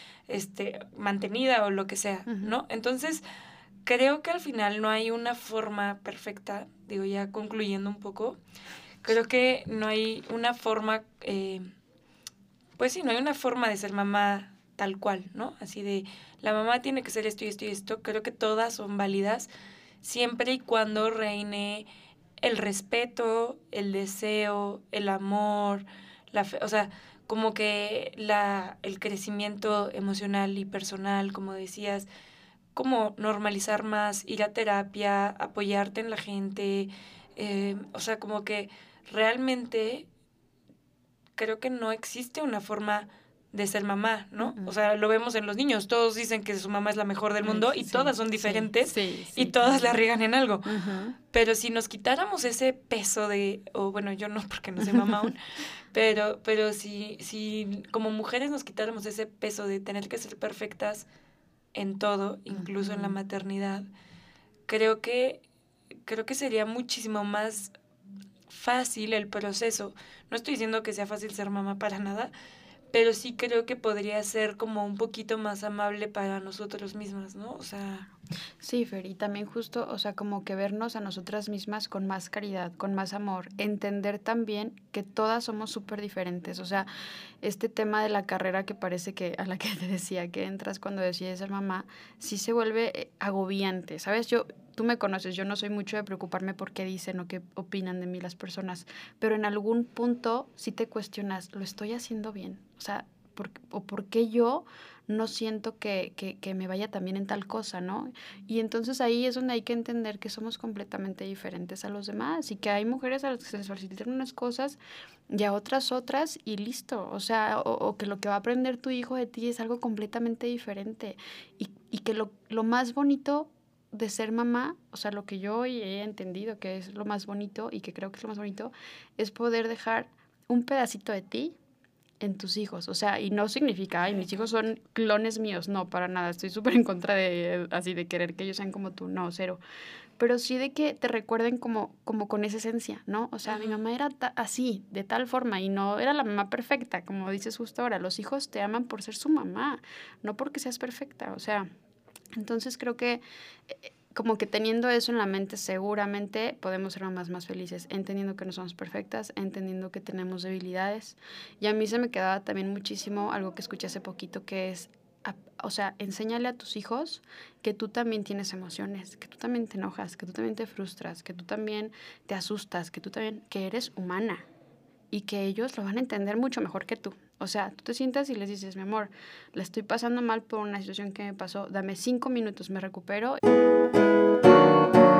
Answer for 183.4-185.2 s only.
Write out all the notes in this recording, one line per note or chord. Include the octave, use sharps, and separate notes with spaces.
G#3 B3 E4 G#4
G#3 B3 E4 G#4
D#3 F#3 A#3 D4 F#4
D#3 F#3 A#3 D4 F#4